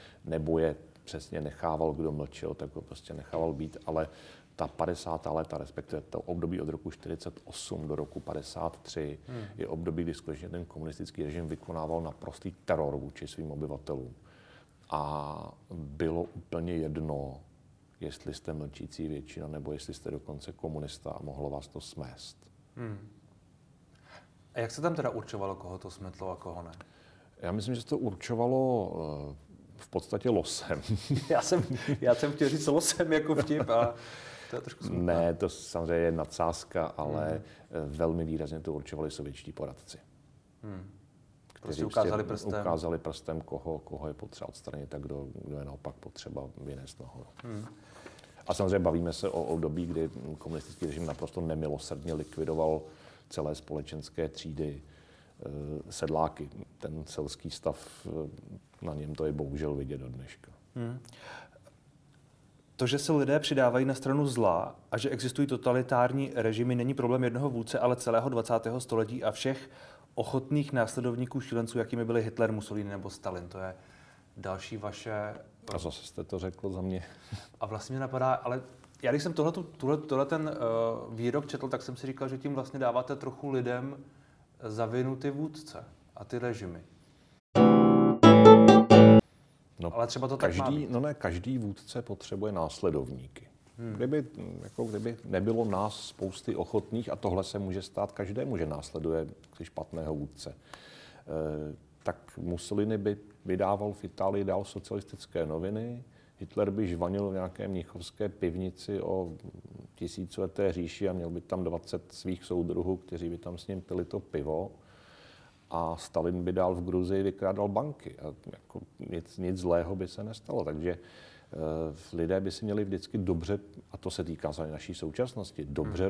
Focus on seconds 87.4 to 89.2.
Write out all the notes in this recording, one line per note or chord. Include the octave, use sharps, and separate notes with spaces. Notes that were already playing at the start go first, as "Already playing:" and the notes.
D2 C3 E3 G3
A2 E3 G3 E4
A4
G4
A2 E3 G3 G4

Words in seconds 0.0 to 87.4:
nebo je přesně nechával, kdo mlčel, tak ho prostě nechával být, ale ta 50. léta, respektive to období od roku 48 do roku 53, hmm. je období, kdy skutečně ten komunistický režim vykonával naprostý teror vůči svým obyvatelům. A bylo úplně jedno, jestli jste mlčící většina, nebo jestli jste dokonce komunista a mohlo vás to smést. Hmm. A jak se tam teda určovalo, koho to smetlo a koho ne? Já myslím, že se to určovalo eh, v podstatě losem. já, jsem, já jsem chtěl říct losem jako vtip a to je trošku smutné. Ne, to samozřejmě je nadsázka, ale hmm. velmi výrazně to určovali sovětští poradci. Hmm prostě ukázali prstem. ukázali prstem, koho, koho je potřeba odstranit a kdo, kdo je naopak potřeba vynést nahoru. Hmm. A samozřejmě bavíme se o období, kdy komunistický režim naprosto nemilosrdně likvidoval celé společenské třídy, eh, sedláky. Ten selský stav, eh, na něm to je bohužel vidět do dneška. Hmm. To, že se lidé přidávají na stranu zla a že existují totalitární režimy, není problém jednoho vůdce, ale celého 20. století a všech ochotných následovníků šílenců, jakými byli Hitler, Mussolini nebo Stalin. To je další vaše... A zase jste to řekl za mě. A vlastně mě napadá, ale já když jsem tohle, tohle, tohle ten uh, výrok četl, tak jsem si říkal, že tím vlastně dáváte trochu lidem za vinu ty vůdce a ty režimy.